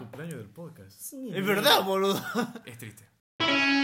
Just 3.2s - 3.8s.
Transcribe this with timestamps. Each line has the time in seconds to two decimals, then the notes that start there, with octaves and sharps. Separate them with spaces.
3.40 E4
3.48 C#4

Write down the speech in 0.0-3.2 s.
cumpleaños del podcast. Es verdad, boludo. Es triste.